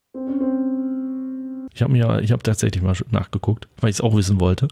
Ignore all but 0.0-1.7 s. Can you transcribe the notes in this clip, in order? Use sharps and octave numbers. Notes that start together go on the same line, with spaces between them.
C4
C#4
C4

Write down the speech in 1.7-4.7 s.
Ich habe mir ja, ich habe tatsächlich mal nachgeguckt, weil ich es auch wissen wollte.